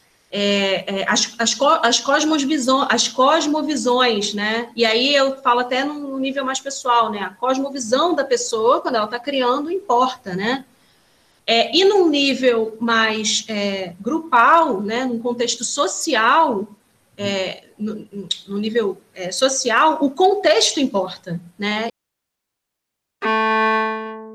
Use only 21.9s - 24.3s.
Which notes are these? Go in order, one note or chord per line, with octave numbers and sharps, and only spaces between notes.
A3